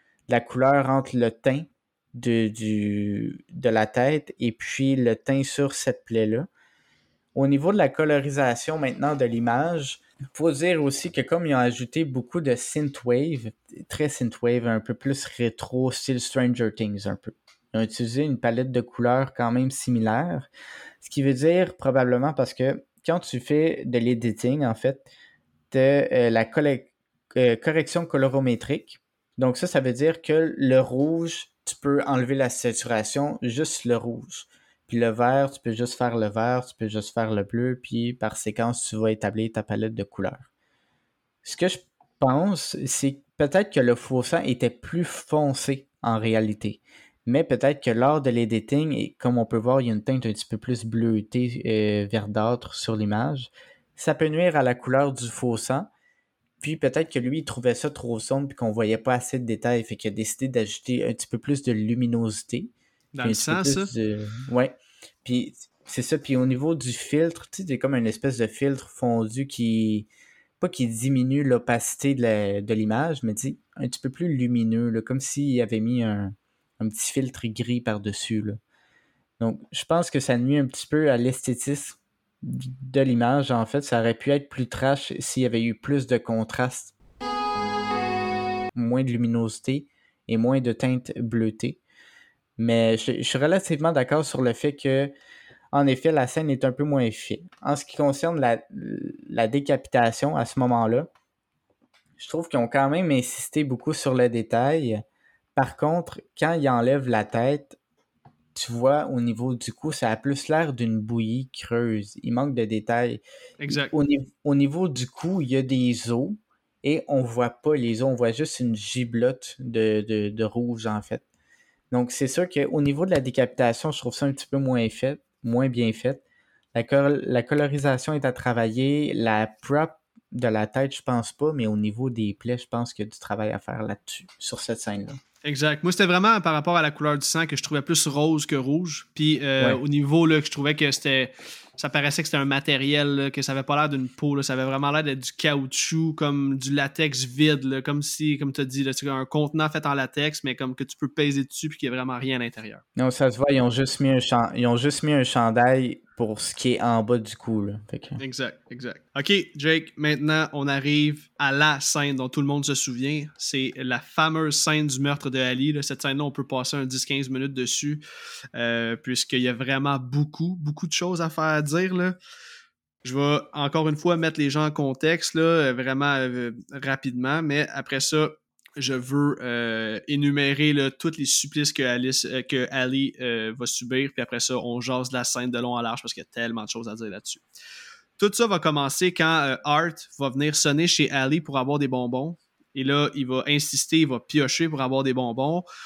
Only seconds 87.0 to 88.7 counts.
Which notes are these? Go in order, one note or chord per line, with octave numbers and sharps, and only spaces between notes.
B3 G#4
G#2
B3 F#4
G#2